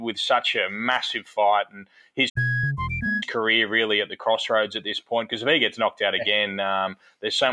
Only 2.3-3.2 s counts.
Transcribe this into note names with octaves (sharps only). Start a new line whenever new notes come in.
B2 G#6
C#3
E1 C6
D7
G#3 A#3 G#6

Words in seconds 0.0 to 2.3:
with such a massive fight and his